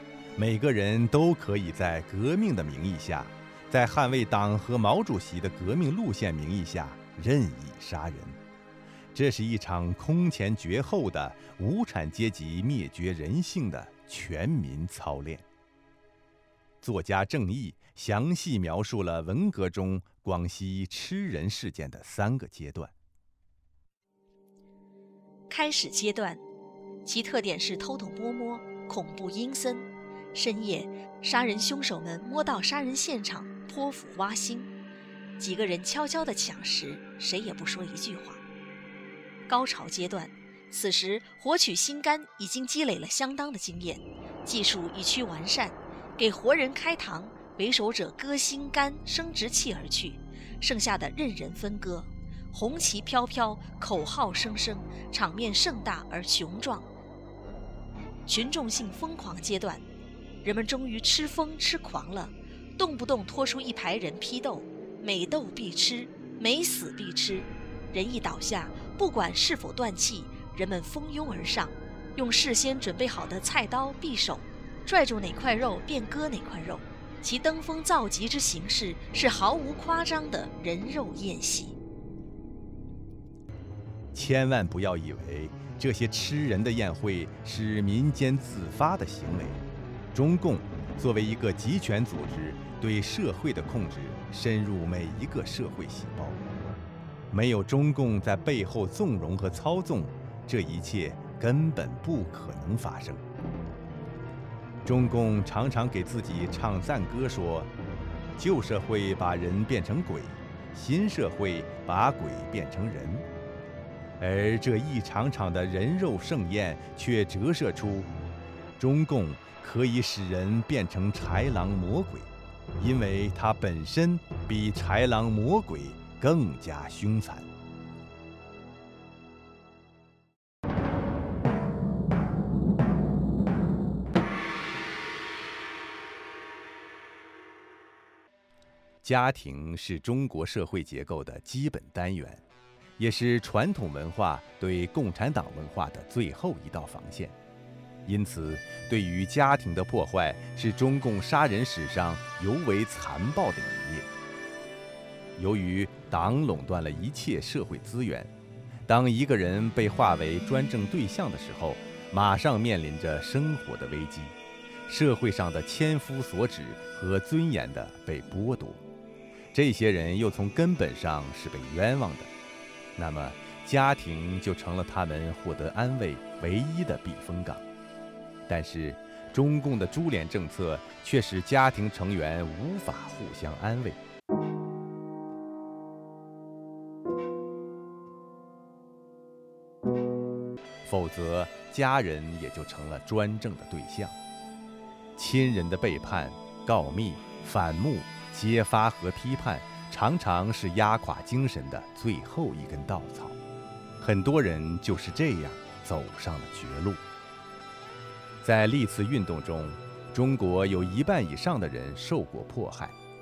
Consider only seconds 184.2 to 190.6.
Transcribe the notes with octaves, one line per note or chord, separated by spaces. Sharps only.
D#3 G#3 D#4 F#4
F3 B3 F4
B2 G#3 B3 F#4